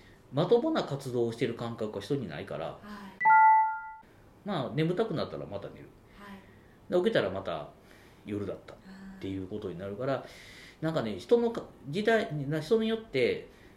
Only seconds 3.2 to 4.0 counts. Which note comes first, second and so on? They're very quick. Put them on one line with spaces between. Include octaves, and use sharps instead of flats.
B6 A5 F6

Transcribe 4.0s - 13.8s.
まあ眠たくなったらまた寝る。はい。で起きたらまた夜だったっていうことになるからなんかね人のか時代な人によって